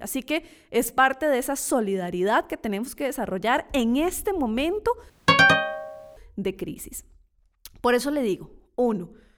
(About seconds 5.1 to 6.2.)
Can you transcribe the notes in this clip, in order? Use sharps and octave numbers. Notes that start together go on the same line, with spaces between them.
C#5
G5
D#5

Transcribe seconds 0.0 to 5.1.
Así que es parte de esa solidaridad que tenemos que desarrollar en este momento